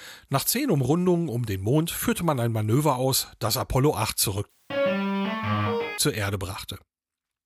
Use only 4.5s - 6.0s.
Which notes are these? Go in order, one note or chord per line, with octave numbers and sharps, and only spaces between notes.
C#4
G3
A3
G#2
A#4
G#4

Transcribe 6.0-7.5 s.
zur Erde brachte.